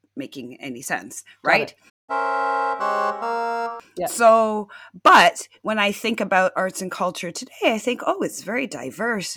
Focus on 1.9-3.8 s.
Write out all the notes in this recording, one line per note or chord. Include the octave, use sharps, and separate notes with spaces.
C#4 A#4 C5 E5
G#3 G4 C5 C#5 E6 F#6
A#3 F5 E6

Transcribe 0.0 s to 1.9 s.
making any sense, right?